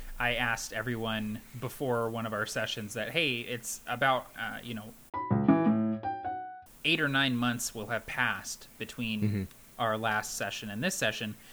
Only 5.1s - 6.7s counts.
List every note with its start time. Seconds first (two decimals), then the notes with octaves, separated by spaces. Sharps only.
5.14 B5
5.30 C#2
5.48 E3
5.66 A2
6.03 G5
6.25 F#5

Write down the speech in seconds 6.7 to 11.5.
eight or nine months will have passed between Mm-hmm. our last session and this session.